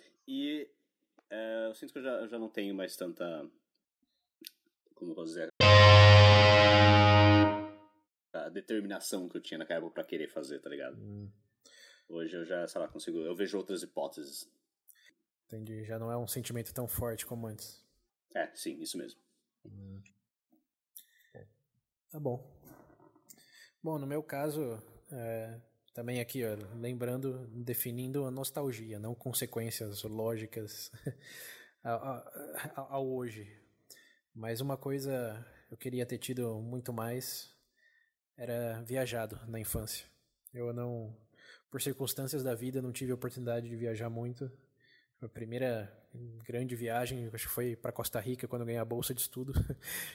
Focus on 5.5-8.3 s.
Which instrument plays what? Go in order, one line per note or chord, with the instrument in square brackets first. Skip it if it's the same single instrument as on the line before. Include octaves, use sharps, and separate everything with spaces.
[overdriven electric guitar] D#4 C5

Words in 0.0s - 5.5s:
E é, eu sinto que eu já, eu já não tenho mais tanta. Como posso dizer?